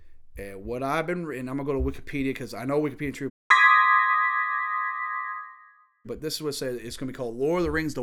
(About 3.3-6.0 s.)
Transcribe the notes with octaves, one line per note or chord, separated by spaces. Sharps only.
C6 D6 D#6 G#6 A#6 B6